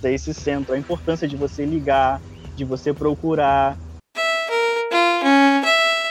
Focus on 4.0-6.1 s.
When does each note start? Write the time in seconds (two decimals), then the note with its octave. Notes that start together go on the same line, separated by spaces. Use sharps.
4.16 E5
4.50 A#4
4.91 F4
5.23 C#4
5.64 E5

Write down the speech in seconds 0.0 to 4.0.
ter esse centro, a importância de você ligar, de você procurar